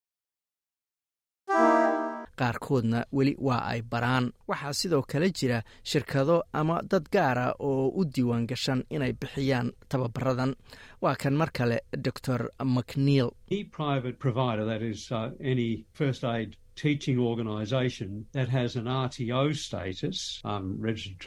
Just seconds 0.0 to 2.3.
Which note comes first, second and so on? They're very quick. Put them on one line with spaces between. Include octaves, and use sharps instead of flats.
G4 E4 A#3 D#4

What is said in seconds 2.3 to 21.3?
qaarkoodna weli waa ay baraan. Waxaa sidoo kale jira shirkado ama dad gaara oo u diiwaan gashan inay bixiyaan tababaradan. Waa kan mar kale dor macneil um,